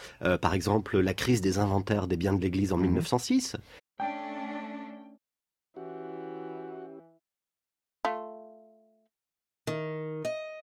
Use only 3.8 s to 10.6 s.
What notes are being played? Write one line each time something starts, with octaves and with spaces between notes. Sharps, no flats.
A3 C#4 D4 G5
E3 C#4 E4 F#4 G4
A3 F4
D#3
D#5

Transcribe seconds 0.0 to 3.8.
euh, par exemple, la crise des inventaires des biens de l'Église en 1906, mhm.